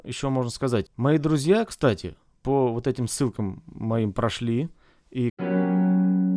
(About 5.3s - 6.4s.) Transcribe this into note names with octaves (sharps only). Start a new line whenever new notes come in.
F#3 A#3 B3 C#4 F#4 G4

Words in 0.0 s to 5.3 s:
еще можно сказать? Мои друзья, кстати, по вот этим ссылкам моим прошли, и